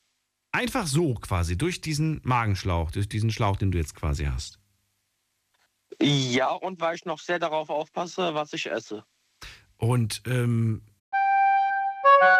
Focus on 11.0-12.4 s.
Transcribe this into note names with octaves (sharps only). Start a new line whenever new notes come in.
G5
C#5
F#5